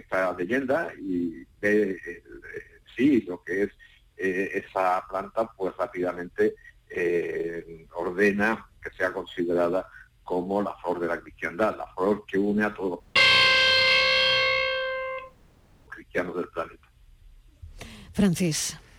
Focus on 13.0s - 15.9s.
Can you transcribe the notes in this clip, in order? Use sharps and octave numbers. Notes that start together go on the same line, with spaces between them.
C5 C#5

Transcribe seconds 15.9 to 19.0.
cristianos del planeta. Francis.